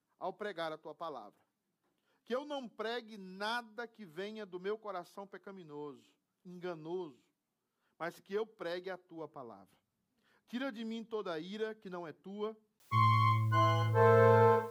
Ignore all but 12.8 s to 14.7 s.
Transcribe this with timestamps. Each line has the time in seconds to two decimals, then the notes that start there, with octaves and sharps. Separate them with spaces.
12.92 A2 C6 C#6
13.52 E3 C6 F#6
13.94 A3 A4 A#4 C5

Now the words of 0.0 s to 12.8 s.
ao pregar a tua palavra. Que eu não pregue nada que venha do meu coração pecaminoso, enganoso, mas que eu pregue a tua palavra. Tira de mim toda a ira que não é tua,